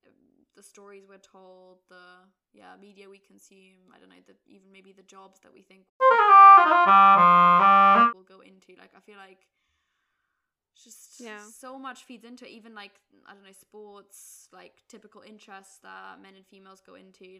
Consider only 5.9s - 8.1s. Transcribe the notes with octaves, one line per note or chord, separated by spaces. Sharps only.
C5
A#4
G#4
G4
F4
D#4
F4
G3
F3
G3
A#3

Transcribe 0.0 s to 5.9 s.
the stories we're told, the yeah, media we consume, I don't know, the even maybe the jobs that we think